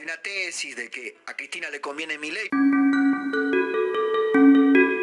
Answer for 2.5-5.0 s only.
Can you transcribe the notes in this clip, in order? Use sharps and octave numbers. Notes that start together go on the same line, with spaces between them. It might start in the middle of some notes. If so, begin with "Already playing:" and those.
C#4 G#6
C#4
C#4 F#6
C#4
A4 F#6
F#4
A4
A4
A4
C#4
A4
F#4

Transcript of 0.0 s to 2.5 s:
una tesis de que a Cristina le conviene Milei